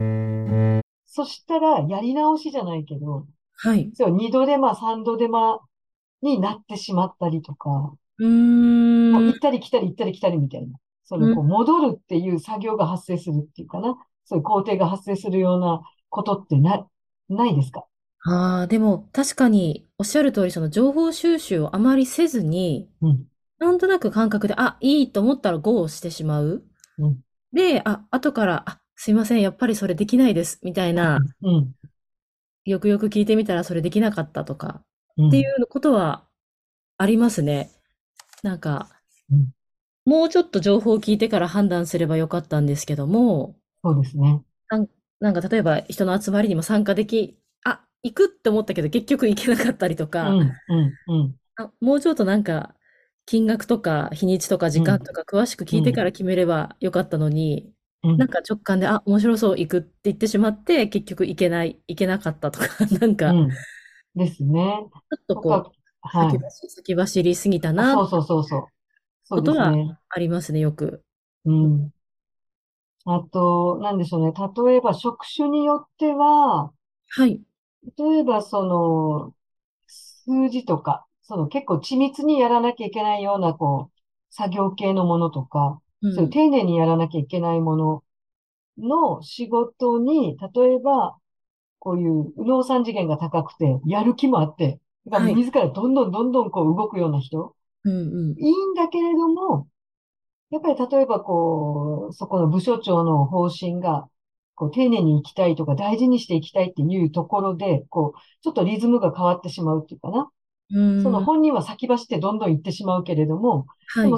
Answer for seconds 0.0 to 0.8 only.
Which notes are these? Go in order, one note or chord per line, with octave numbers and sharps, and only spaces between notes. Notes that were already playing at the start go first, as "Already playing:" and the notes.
Already playing: A2
A2